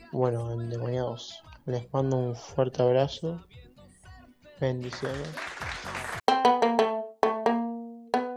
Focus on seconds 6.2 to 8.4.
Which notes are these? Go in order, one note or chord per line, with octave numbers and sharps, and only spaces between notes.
C4
B3
A#3
A3
A3
A#3
B3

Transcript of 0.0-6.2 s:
Bueno, endemoniados, les mando un fuerte abrazo, bendiciones.